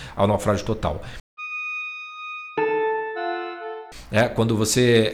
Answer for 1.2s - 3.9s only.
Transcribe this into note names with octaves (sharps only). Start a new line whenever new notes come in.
D#6
A4
F4 F#5 E6
A4